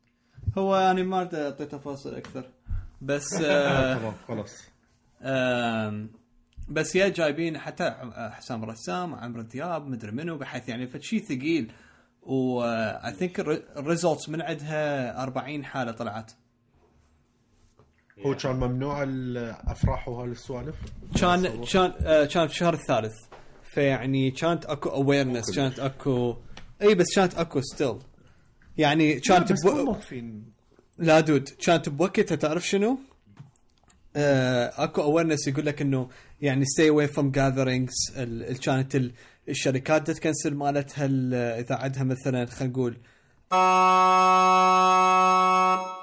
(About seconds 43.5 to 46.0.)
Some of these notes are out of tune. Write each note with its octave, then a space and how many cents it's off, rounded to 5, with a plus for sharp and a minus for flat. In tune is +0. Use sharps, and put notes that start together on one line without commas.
F#3 +0 C#6 +0 E6 -25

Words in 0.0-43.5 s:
هو أنا ما اعطي تفاصيل أكثر. بس آه خلاص. بس yeah جايبين حتى حسام رسام عمرو دياب مدري منو بحيث يعني فشي ثقيل. و I think ال results من عندها 40 حالة طلعت. هو كان ممنوع الافراح وهالسوالف كان كان آه، كان في الشهر الثالث. فيعني كانت أكو awareness كانت اكو إي بس كانت أكو still يعني كانت بو... لا dude كانت بوقتها تعرف شنو؟ آه أكو awareness يقول لك إنه يعني stay away from gatherings. ال- ال- كانت ال- الشركات تكنسل مالتها ال- إذا عندها مثلا خلينا نقول